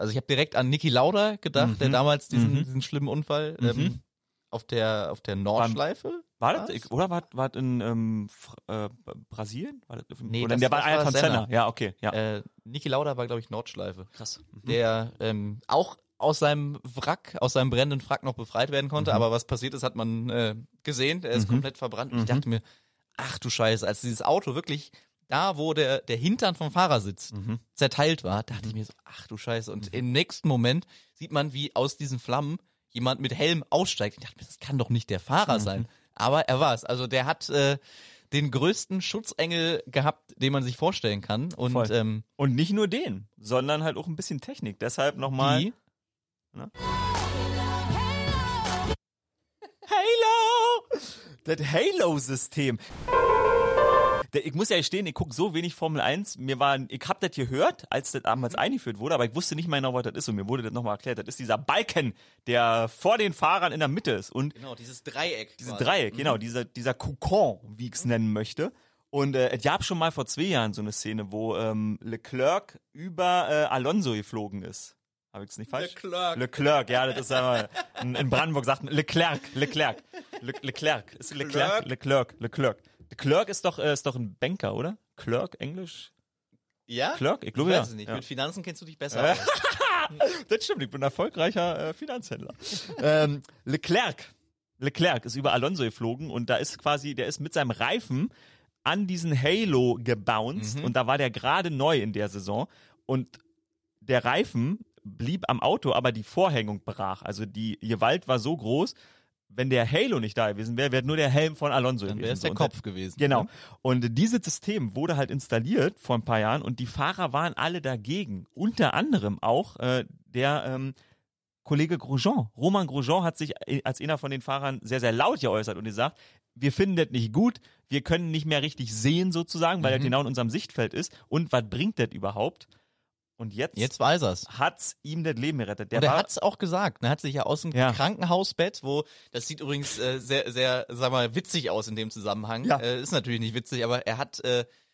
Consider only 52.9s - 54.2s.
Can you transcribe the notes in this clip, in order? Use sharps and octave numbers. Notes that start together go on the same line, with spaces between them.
B4
A#4 C5
A4 B4
A#4 C5
C5 D5
C5 D5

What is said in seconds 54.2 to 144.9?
Ich muss ja gestehen, ich guck so wenig Formel 1. Mir war, ich hab das gehört, als das damals eingeführt wurde, aber ich wusste nicht mehr genau, was das ist. Und mir wurde das nochmal erklärt. Das ist dieser Balken, der vor den Fahrern in der Mitte ist. Und genau, dieses Dreieck. Diese quasi. Dreieck, genau, dieser, dieser Kokon, wie ich es nennen möchte. Und äh, es gab schon mal vor zwei Jahren so eine Szene, wo ähm, Leclerc über äh, Alonso geflogen ist. Habe ich es nicht falsch? Leclerc. Leclerc, ja, das ist aber in, Brandenburg sagt man Leclerc, Leclerc, Le, Leclerc, ist Leclerc, Leclerc, Leclerc. Leclerc ist doch äh, ist doch ein Banker, oder? Clerk, Englisch? Ja? Clerk? Ich glaube, ich ja. weiß es nicht. Ja. Mit Finanzen kennst du dich besser aus. Das stimmt, ich bin ein erfolgreicher äh, Finanzhändler. ähm, Leclerc. Leclerc ist über Alonso geflogen und da ist quasi, der ist mit seinem Reifen an diesen Halo gebounced und da war der gerade neu in der Saison und der Reifen blieb am Auto, aber die Vorhängung brach. Also die Gewalt war so groß, wenn der Halo nicht da gewesen wäre, wäre nur der Helm von Alonso Dann gewesen. wäre es der und Kopf gewesen. Genau. Und dieses System wurde halt installiert vor ein paar Jahren und die Fahrer waren alle dagegen. Unter anderem auch äh, der ähm, Kollege Grosjean. Roman Grosjean hat sich äh, als einer von den Fahrern sehr, sehr laut geäußert und gesagt, wir finden das nicht gut, wir können nicht mehr richtig sehen sozusagen, weil er genau in unserem Sichtfeld ist. Und was bringt das überhaupt? Und jetzt, Jetzt weiß er's. hat's ihm das Leben gerettet. Der Und er war, hat's auch gesagt. Er hat sich ja aus dem Ja. Krankenhausbett, wo das sieht übrigens äh, sehr, sehr, sag mal, witzig aus in dem Zusammenhang. Ja. Äh, ist natürlich nicht witzig, aber er hat äh,